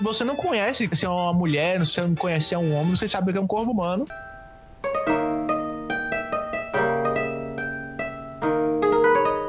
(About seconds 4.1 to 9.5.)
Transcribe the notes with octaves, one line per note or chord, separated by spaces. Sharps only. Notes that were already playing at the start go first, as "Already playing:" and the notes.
Already playing: E5 G5
C#5
D#5
D#3 A#3 E5
D#5
G5
E5
D#5
E5
C#3 G3 A#3 G5
D#5
E5
G5
E5
D#3 A#3
G#4
A#4
B4
C#5
D#5